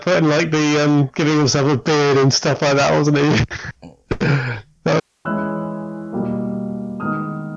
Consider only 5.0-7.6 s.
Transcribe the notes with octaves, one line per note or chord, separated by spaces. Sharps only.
E3 G#3 C#4 E4 E6 F#6
B2 G3 A#3
D#3 G#3 B3 D#4 D#6 F6